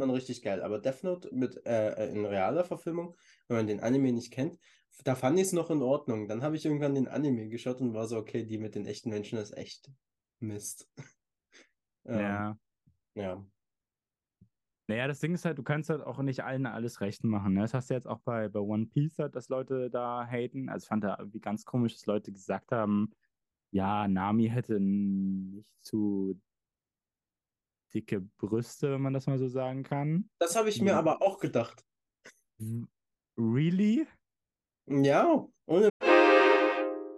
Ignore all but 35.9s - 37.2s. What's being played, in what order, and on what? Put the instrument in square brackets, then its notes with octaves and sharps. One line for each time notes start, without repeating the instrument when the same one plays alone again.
[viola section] D#4 F4 G4 G#4 C5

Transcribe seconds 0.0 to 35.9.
man richtig geil, aber Death Note mit äh, in realer Verfilmung, wenn man den Anime nicht kennt, da fand ich es noch in Ordnung. Dann habe ich irgendwann den Anime geschaut und war so, okay, die mit den echten Menschen ist echt Mist. Ähm, Ja. ja. Naja, das Ding ist halt, du kannst halt auch nicht allen alles recht machen. Ne? Das hast du jetzt auch bei, bei One Piece, halt, dass Leute da haten. Also ich fand da irgendwie ganz komisch, dass Leute gesagt haben, ja, Nami hätte nicht zu dicke Brüste, wenn man das mal so sagen kann. Das habe ich mir Mhm. aber auch gedacht. Really? Ja, ohne